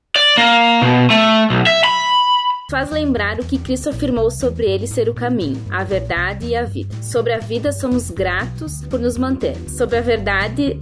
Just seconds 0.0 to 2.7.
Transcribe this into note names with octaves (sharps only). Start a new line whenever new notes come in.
D5
A#3
B2
A3
B1
E5
B5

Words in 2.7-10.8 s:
faz lembrar o que Cristo afirmou sobre ele ser o caminho, a verdade e a vida. Sobre a vida somos gratos por nos manter. Sobre a verdade